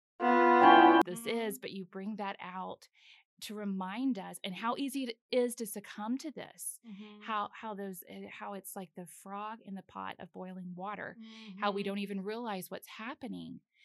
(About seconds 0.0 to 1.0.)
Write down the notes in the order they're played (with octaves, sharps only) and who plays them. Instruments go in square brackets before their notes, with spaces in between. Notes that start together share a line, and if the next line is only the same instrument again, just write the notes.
[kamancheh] B3 [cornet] F4
[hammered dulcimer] C#4 E4 D5 [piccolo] G5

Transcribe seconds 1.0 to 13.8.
this mm-hmm. is but you bring that out to remind us and how easy it is to succumb to this mm-hmm. how how those eh, how it's like the frog in the pot of boiling water mm-hmm. how we mm-hmm. don't even realize what's happening